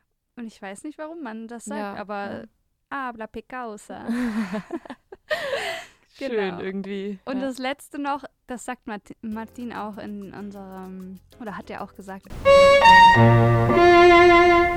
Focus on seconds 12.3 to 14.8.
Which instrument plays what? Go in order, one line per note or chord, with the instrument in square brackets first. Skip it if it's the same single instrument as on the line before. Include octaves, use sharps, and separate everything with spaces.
[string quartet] C#5
A#5
A#2
F4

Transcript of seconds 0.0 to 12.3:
Und ich weiß nicht, warum man das sagt, Ja, aber ja. habla pecausa. Schön Genau. irgendwie. Und ja. das letzte noch, das sagt Marti- Martin auch in unserem, oder hat er auch gesagt,